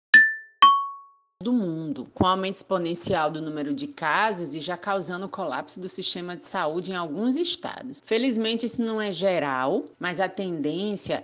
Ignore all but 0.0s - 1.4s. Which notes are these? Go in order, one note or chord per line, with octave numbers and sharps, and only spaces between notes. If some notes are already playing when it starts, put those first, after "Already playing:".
A6
C#6